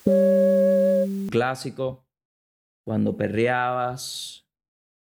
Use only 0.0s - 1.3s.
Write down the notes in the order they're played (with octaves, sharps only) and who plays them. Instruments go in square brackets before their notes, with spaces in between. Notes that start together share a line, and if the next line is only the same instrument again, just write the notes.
[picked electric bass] G3 [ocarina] C#5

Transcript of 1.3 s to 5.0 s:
clásico. Cuando perreabas.